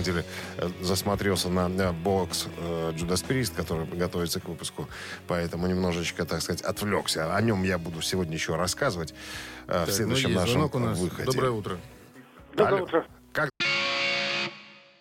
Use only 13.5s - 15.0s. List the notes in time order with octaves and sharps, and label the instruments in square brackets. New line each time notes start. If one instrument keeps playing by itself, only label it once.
[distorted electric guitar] F4 C#5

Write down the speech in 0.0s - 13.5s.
деле э, засмотрелся на, на бокс э, Judas Priest, который готовится к выпуску, поэтому немножечко, так сказать, отвлекся. О нем я буду сегодня еще рассказывать э, в Так, следующем ну, есть нашем у нас. выходе. Доброе утро. Доброе Алло. утро. Как